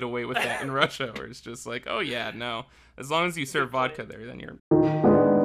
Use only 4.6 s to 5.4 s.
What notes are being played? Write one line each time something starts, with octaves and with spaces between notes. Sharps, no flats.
D#3
G#3 B3 D4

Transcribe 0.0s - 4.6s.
away with that in Russia, where it's just like, oh yeah, no, as long as you serve vodka there, then you're